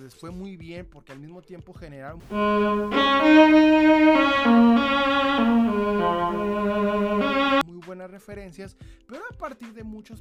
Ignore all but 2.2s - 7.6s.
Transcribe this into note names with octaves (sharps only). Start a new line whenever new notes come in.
G#3
C#4
D#4
D#4
C#4
A#3
C#4
A#3
G#3
F3
G#3
C#4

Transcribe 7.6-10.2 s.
muy buenas referencias, pero a partir de muchos